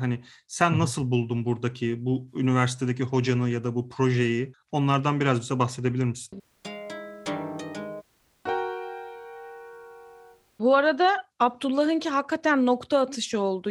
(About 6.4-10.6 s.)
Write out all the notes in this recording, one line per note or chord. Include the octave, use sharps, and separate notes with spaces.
G#3 F5
E4
G2 D#3 E3 G3 A3
D#5
G#3
F#4 A#4 G5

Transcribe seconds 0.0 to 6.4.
Hani sen nasıl buldun buradaki bu üniversitedeki hocanı ya da bu projeyi? Onlardan biraz bize bahsedebilir misin?